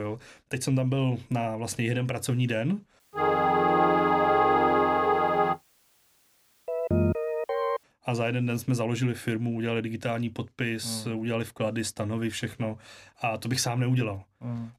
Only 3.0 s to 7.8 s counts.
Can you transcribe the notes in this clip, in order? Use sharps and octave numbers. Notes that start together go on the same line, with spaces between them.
F2 D#3 G#4
B4 E5
F#2 E3 G#3 A#3 F4 D#5
A#4 D#5
A#4 C#5 G5 C6